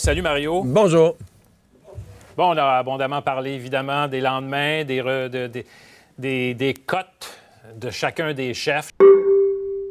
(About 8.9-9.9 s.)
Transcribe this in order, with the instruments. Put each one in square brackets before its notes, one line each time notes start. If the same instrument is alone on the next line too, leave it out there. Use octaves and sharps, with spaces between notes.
[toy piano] G4